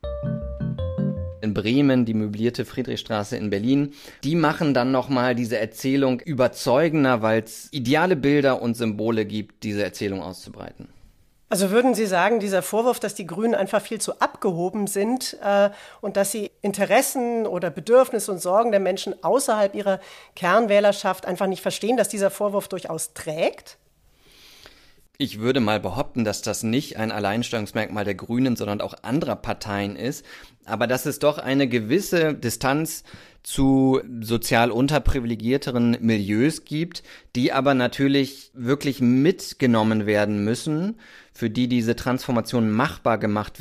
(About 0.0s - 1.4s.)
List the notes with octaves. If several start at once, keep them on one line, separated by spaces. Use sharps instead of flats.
C2 D5
C3 E3 A3
C2
C3 E3 A3
F2 C5
D3 G3 A#3
F2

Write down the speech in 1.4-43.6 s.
in Bremen, die möblierte Friedrichstraße in Berlin. Die machen dann nochmal diese Erzählung überzeugender, weil es ideale Bilder und Symbole gibt, diese Erzählung auszubreiten. Also würden Sie sagen, dieser Vorwurf, dass die Grünen einfach viel zu abgehoben sind äh, und dass sie Interessen oder Bedürfnisse und Sorgen der Menschen außerhalb ihrer Kernwählerschaft einfach nicht verstehen, dass dieser Vorwurf durchaus trägt? Ich würde mal behaupten, dass das nicht ein Alleinstellungsmerkmal der Grünen, sondern auch anderer Parteien ist, aber dass es doch eine gewisse Distanz zu sozial unterprivilegierteren Milieus gibt, die aber natürlich wirklich mitgenommen werden müssen, für die diese Transformation machbar gemacht